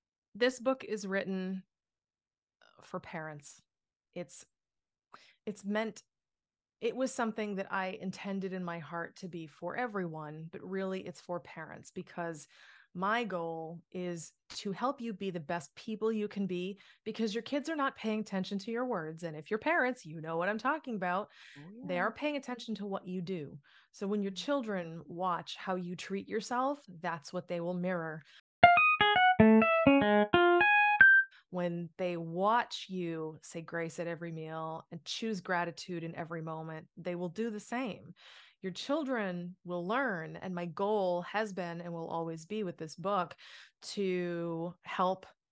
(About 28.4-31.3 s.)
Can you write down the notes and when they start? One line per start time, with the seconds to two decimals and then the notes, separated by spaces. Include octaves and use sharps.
28.64 F5
28.77 D#6
29.01 G#4
29.16 F#5
29.40 A3
29.62 E5
29.87 C#4
30.01 G#3
30.34 F4
30.61 G#5
31.01 G6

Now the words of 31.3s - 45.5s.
When they watch you say grace at every meal and choose gratitude in every moment, they will do the same. Your children will learn. And my goal has been and will always be with this book to help